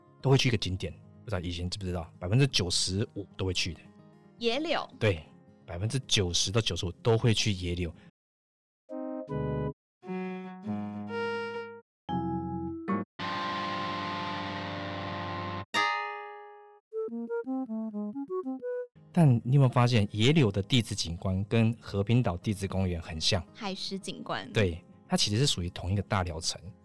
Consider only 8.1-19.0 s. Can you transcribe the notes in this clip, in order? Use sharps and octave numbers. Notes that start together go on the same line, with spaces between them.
C4 D#4
D2 B2 D3 G#3 B4
F#3
G#2
A#4
F2 C3 F#3 E4 G#5
G#2 F#3 G3 A#3 C#6
G2 F3
G#4 D5 A#5
A4
A#3
A#4
C4
A3
G#3
C#4
F#4
C4
B4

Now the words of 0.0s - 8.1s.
都会去一个景点，不知道以前知不知道？百分之九十五都会去的野柳。对，百分之九十到九十五都会去野柳。